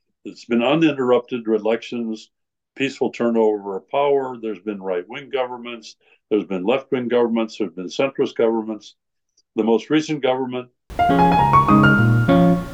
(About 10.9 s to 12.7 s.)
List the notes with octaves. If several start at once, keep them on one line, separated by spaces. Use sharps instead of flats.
F5
F3 C#4 G#4 C#5
G#5
G#5
C#2 A#5
C#6
C#3 G#3 D#4 D#6
F6
A#2
F3 C#4 F4 C#5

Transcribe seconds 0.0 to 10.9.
It's been uninterrupted elections, peaceful turnover of power. There's been right wing governments, there's been left wing governments, there's been centrist governments. The most recent government